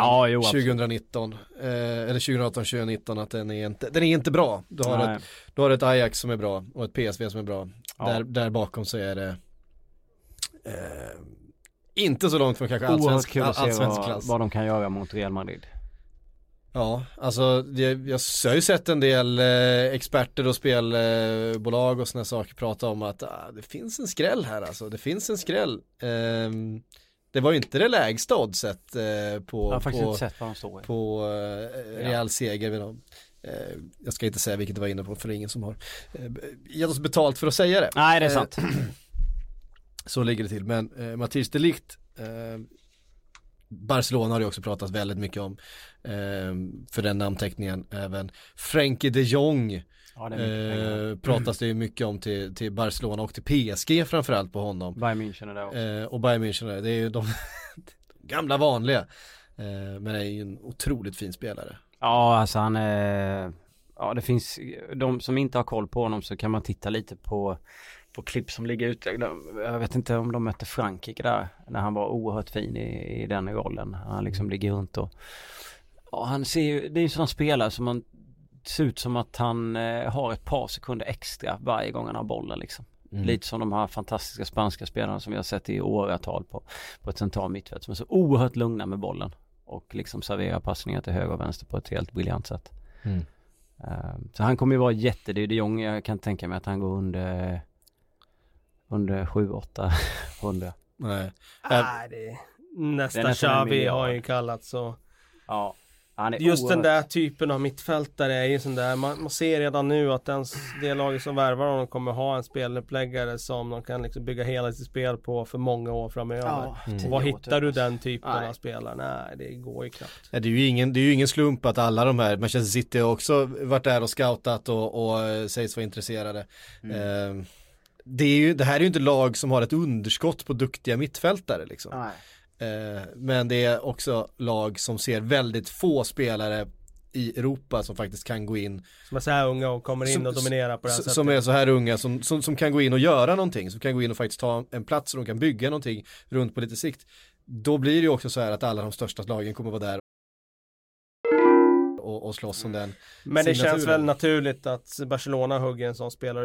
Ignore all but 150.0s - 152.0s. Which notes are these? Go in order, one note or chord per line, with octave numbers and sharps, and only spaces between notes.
A#4
D#4
F4
C#4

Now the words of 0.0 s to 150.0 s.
Ja, jo, absolut. 2019, eh, eller 2018-2019 att den är inte, den är inte bra. Du har, Nej. ett, du har ett Ajax som är bra och ett PSV som är bra. Ja. Där, där bakom så är det eh, inte så långt från kanske Oerhört allsvensk, kul att se allsvensk vad, klass. vad de kan göra mot Real Madrid. Ja, alltså det, jag har ju sett en del eh, experter och spelbolag och sådana saker prata om att ah, det finns en skräll här alltså. Det finns en skräll. Ehm, det var ju inte det lägsta oddset eh, på, på, på eh, Real seger vid dem. Eh, jag ska inte säga vilket det var inne på för det är ingen som har eh, gett oss betalt för att säga det. Nej, det är Eh, sant. Så ligger det till. Men eh, Mattias de Ligt, eh, Barcelona har det också pratat väldigt mycket om. Eh, för den namnteckningen även. Frenkie de Jong Ja, det är eh, pratas det ju mycket om till, till Barcelona och till PSG framförallt på honom. Bayern München är där också. Eh, och Bayern München, det är ju de, de gamla vanliga. Eh, men är ju en otroligt fin spelare. Ja, alltså han är... Ja, det finns... De som inte har koll på honom så kan man titta lite på, på klipp som ligger ute. Jag vet inte om de mötte Frankrike där. När han var oerhört fin i, i den rollen. Han liksom ligger runt och... Ja, han ser ju... Det är ju en sån spelare som man... Ser ut som att han eh, har ett par sekunder extra varje gång han har bollen liksom. Mm. Lite som de här fantastiska spanska spelarna som vi har sett i åratal på, på ett central mittfält som är så oerhört lugna med bollen. Och liksom serverar passningar till höger och vänster på ett helt briljant sätt. Mm. Eh, Så han kommer ju vara jätte, det är de Jong, jag kan tänka mig att han går under under 7-8 100. Nej. Det, nästa Det en Xavi har ju kallats så Ja. Han är Just den oerhört- där typen av mittfältare är ju sån där, man, man ser redan nu att den, det laget som värvar honom kommer ha en speluppläggare som de kan liksom bygga hela sitt spel på för många år framöver. Ja, tio var hittar du typ. den typen Nej. av spelare? Nej, det går ju knappt. Det, är ju ingen, det är ju ingen slump att alla de här, Manchester City har också varit där och scoutat och, och eh, sägs vara intresserade. Eh, det, är ju, det här är ju inte lag som har ett underskott på duktiga mittfältare liksom. Nej. Eh, men det är också lag som ser väldigt få spelare i Europa som faktiskt kan gå in Som är så här unga och kommer in Som- och dominerar på det här sättet. Som är så här unga, som, som, som kan gå in och göra någonting, som kan gå in och faktiskt ta en plats så de kan bygga någonting runt på lite sikt. Då blir det ju också så här att alla de största lagen kommer vara där